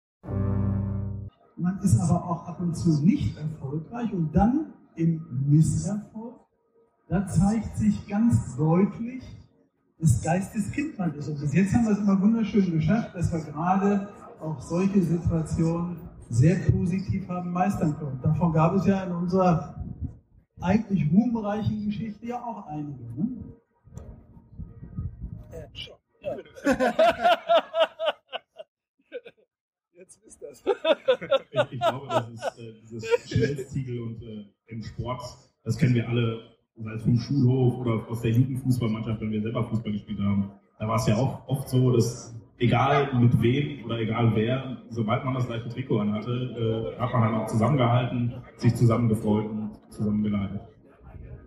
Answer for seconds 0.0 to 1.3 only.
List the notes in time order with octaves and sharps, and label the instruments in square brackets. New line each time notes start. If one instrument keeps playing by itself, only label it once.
[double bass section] B1 G2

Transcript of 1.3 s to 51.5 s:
man ist aber auch ab und zu nicht erfolgreich und dann im Misserfolg, da zeigt sich ganz deutlich, des Geistes Kind man ist. Und bis jetzt haben wir es immer wunderschön geschafft, dass wir gerade auch solche Situationen sehr positiv haben meistern können. Davon gab es ja in unserer eigentlich ruhmreichen Geschichte ja auch einige. Ne? Äh, schon. Ja. Jetzt ist das. ich, ich, glaube, das ist äh, dieses Schnellsziegel und äh, im Sport, das kennen wir alle, sei es vom Schulhof oder aus der Jugendfußballmannschaft, wenn wir selber Fußball gespielt haben. Da war es ja auch oft so, dass egal mit wem oder egal wer, sobald man das gleiche Trikot anhatte, äh, hat man dann auch zusammengehalten, sich zusammengefreut und zusammengeleitet.